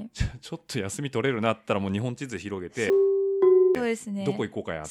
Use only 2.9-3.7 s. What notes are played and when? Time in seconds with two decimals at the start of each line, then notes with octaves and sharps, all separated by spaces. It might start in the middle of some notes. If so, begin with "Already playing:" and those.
Already playing: G4
3.42 F#4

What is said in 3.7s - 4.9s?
そうですね。どこ行こうかやって。